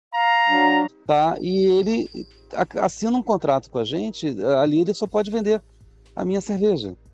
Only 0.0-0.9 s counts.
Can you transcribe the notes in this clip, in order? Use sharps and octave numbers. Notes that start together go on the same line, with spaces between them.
F5 A#5
F#3 D4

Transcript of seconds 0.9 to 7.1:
tá? E ele assina um contrato com a gente, ali ele só pode vender a minha cerveja,